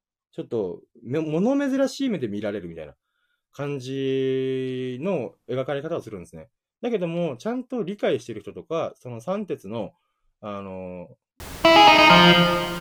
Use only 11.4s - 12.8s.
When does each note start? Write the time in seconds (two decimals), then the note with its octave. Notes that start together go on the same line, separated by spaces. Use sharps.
11.65 E4
11.76 G#4
11.87 D#4
11.98 D#4
12.10 F3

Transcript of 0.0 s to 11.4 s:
ちょっと、物珍しい目で見られるみたいな感じの描かれ方をするんですね。だけども、ちゃんと理解してる人とか、その三鉄の、あの、